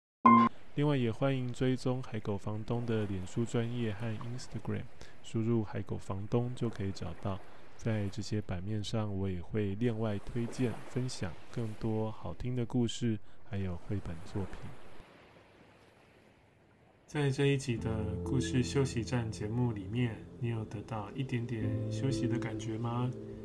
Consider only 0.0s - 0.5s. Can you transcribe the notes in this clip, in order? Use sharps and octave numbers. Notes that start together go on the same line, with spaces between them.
A#2 C6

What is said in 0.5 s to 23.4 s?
另外，也欢迎追踪海狗房东的脸书专业和 Instagram，输入“海狗房东”就可以找到。在这些版面上，我也会另外推荐分享更多好听的故事，还有绘本作品。在这一集的故事休息站节目里面，你有得到一点点休息的感觉吗？